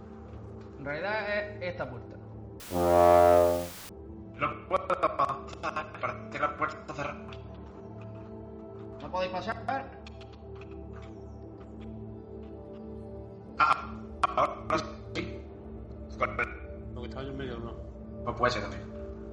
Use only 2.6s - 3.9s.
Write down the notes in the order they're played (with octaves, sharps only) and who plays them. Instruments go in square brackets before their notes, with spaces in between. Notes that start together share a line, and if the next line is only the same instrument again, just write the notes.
[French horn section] F2